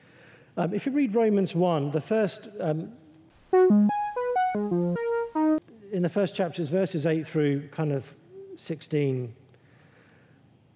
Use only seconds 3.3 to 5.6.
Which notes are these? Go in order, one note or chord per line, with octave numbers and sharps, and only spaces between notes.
F#4
G#3
G#5
B4
F#5
G#3
F3
A#4
D#4